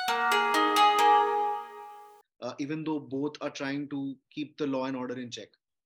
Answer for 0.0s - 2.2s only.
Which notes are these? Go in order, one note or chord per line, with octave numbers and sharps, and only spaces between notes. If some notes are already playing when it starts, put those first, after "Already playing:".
Already playing: F#5
A#3
G#4
D#4
G#4
A#3